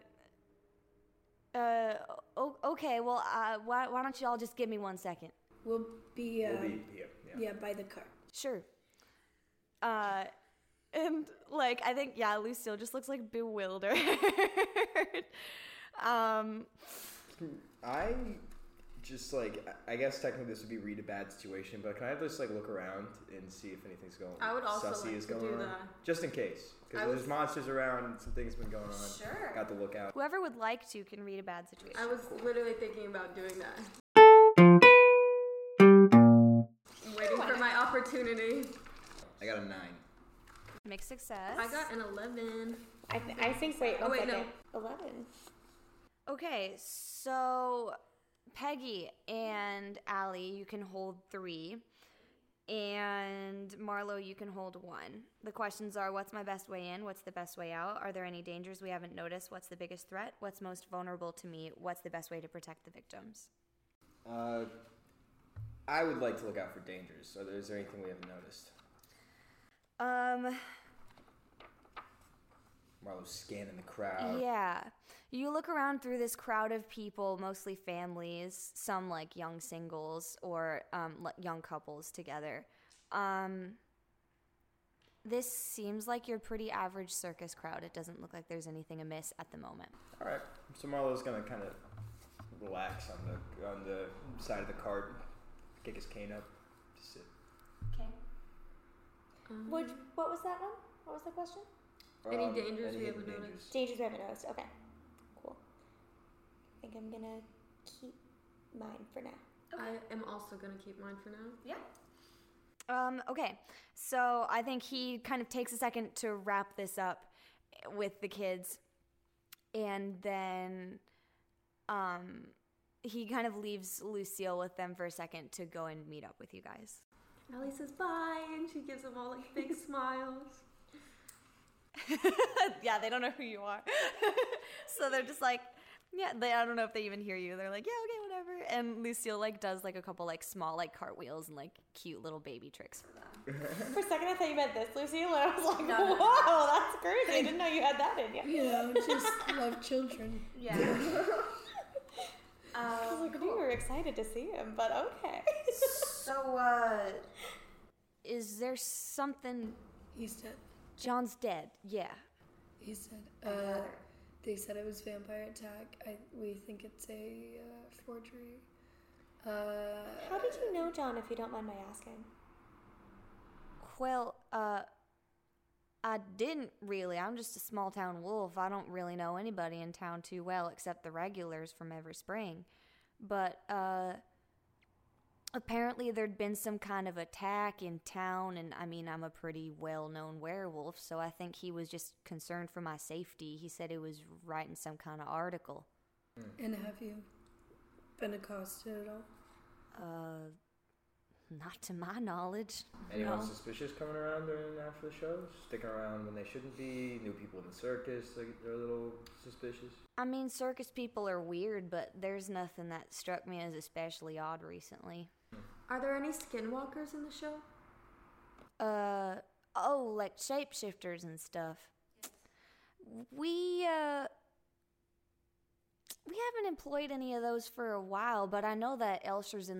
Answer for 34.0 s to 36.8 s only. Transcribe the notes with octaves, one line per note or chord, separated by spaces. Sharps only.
A4
F3
B4
G3
A#2